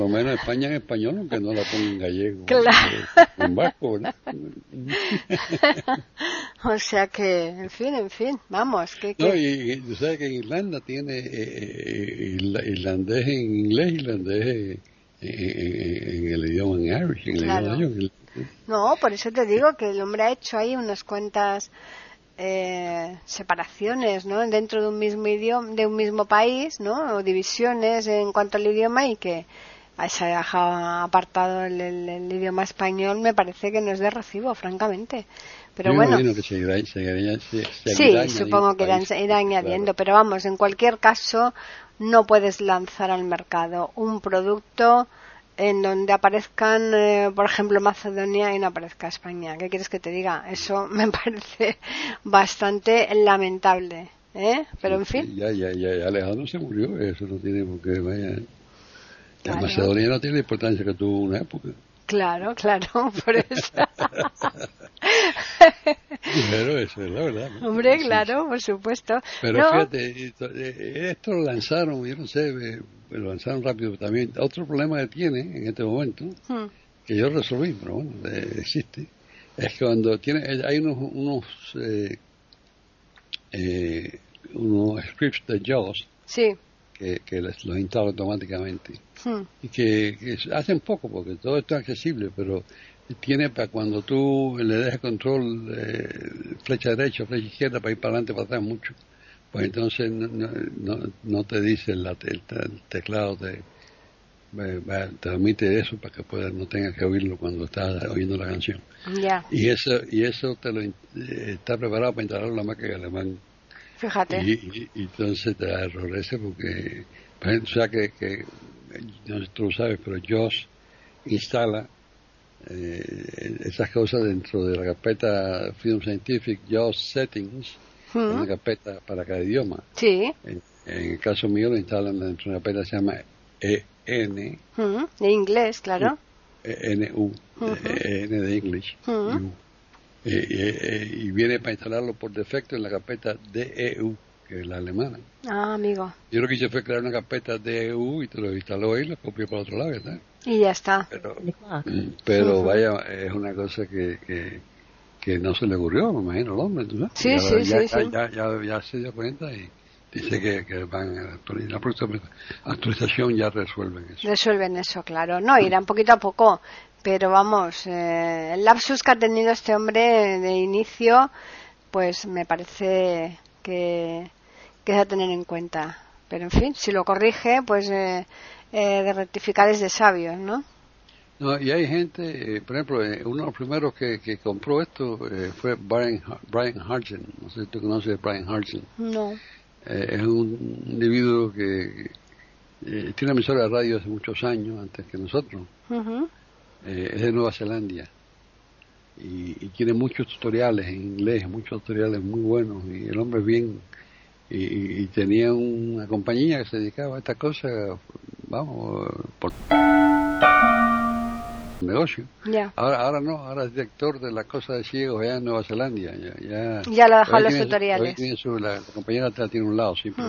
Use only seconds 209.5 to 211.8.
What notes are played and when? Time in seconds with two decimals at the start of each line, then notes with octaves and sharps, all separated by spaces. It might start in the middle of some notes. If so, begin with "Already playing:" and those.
209.71 D4 E5 F#5
210.42 D#5 F#5 D6 F6
210.62 A#3